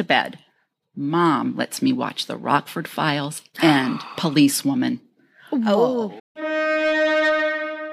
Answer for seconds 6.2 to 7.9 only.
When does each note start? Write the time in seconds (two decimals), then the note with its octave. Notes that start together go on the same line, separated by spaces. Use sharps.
6.40 D#4